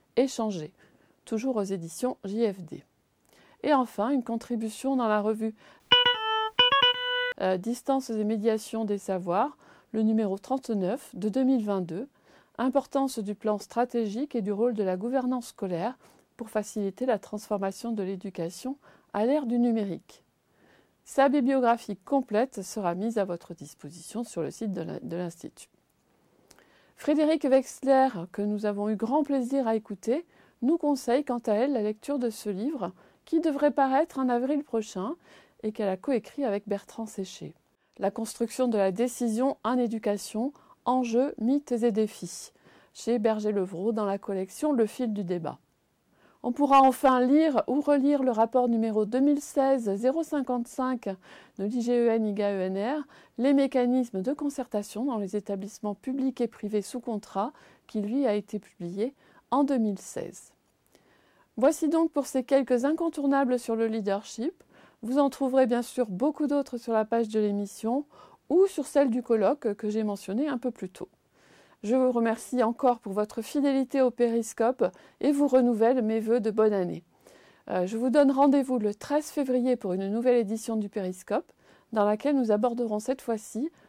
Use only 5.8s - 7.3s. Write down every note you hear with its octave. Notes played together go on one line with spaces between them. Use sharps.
B4
B4
A4
B4
C#5
B4
B4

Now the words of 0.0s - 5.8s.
et changer, toujours aux éditions JFD. Et enfin, une contribution dans la revue